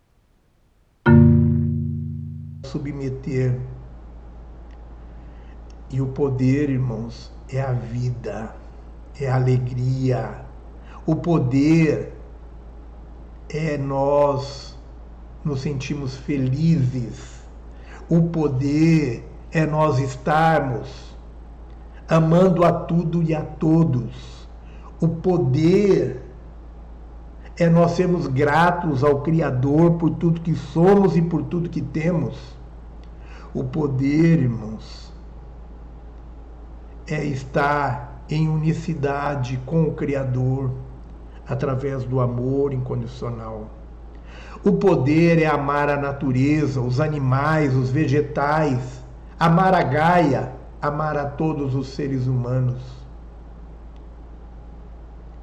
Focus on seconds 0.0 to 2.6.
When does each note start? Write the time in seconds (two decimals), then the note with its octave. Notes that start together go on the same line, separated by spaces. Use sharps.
1.06 F#2 A#2 D3 A#3 F4